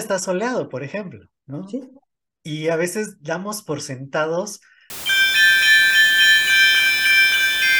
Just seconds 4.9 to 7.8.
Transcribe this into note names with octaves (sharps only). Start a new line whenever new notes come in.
G6 D7 G7
A6 D#7 G7
A6 D#7 G7
A6 D#7 G7
A6 D#7 G7
G6 D7 F#7
G6 D7 F#7
G6 D7 F#7
G6 D7 F#7
C7 D#7 F#7